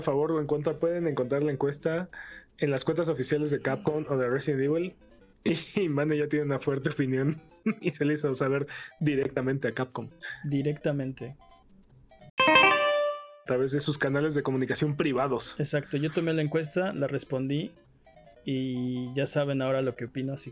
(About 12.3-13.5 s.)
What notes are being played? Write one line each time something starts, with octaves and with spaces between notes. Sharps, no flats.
C5
D#4
C5
G4
D5